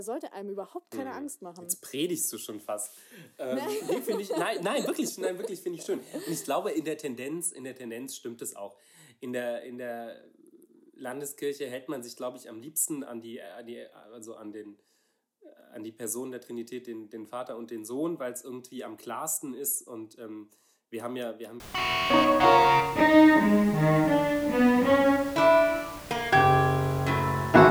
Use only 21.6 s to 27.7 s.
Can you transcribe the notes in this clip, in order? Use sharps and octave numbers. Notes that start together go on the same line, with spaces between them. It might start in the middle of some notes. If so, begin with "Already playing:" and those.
E4 F#4
B3 D#4 C#5
C#3 F4 A#4 F5 F#5 A#5
D#4
G#3
D#3
D4
B3
C#4
D4 E4
A#3
F#1 G4 G#6
F#2 A2
G#1 E3 A#3 F#4 A4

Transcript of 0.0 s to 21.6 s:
sollte einem überhaupt keine hm. Angst machen. Jetzt predigst du schon fast. Ähm, nee, finde ich, nein, nein, wirklich, nein, wirklich finde ich schön. Und ich glaube, in der Tendenz, in der Tendenz stimmt es auch. In der, in der Landeskirche hält man sich, glaube ich, am liebsten an die, an die also an den an die Person der Trinität, den, den Vater und den Sohn, weil es irgendwie am klarsten ist. Und ähm, wir, haben ja, wir haben